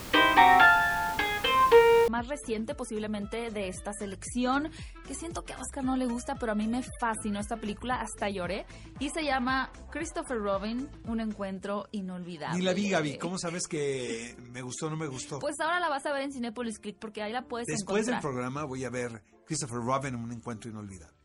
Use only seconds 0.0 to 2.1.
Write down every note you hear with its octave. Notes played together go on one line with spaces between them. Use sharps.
D#4 E4 G4 C5
C4 F#4 G4 A#5
F5 G#5 A5
G#4
C4 C5
A#4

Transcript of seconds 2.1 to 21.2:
más reciente posiblemente de esta selección que siento que a Oscar no le gusta pero a mí me fascinó esta película hasta lloré y se llama Christopher Robin Un encuentro inolvidable. Ni la vi, Gaby. ¿Cómo sabes que me gustó o no me gustó? Pues ahora la vas a ver en Cinepolis Click porque ahí la puedes Después del encontrar. programa voy a ver Christopher Robin un encuentro inolvidable.